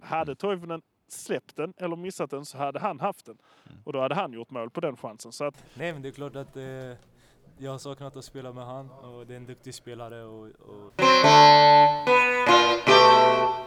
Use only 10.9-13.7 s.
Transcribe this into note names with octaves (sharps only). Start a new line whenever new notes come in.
F#3 C4
D3 A3
B3
A#2 F4
B2 A3 G4